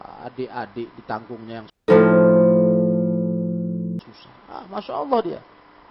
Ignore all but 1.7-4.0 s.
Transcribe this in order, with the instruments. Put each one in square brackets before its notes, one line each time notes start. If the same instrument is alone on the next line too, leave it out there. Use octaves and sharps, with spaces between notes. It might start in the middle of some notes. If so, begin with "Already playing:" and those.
[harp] A2 F3 D#4 [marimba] A4